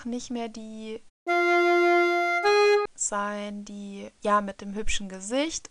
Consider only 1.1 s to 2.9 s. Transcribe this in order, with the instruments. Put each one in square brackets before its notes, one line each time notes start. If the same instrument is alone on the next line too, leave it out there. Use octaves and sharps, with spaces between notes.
[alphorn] F4 [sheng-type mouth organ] F5
[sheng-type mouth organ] G#4 G#5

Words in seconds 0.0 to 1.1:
nicht mehr die